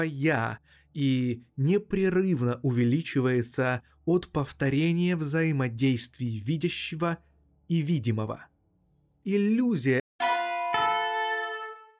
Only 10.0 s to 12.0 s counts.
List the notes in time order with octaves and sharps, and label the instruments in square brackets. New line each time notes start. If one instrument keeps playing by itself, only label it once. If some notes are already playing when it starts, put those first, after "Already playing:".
[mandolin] F4 B4 B5
[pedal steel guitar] A4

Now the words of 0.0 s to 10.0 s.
«я» и непрерывно увеличивается от повторения взаимодействий видящего и видимого. Иллюзия